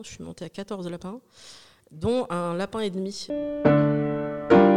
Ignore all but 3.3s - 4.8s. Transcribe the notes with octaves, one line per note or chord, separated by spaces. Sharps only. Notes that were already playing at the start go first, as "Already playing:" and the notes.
Already playing: D4
D3 A3 D4 A4 D5
G3 D4 F4 A#4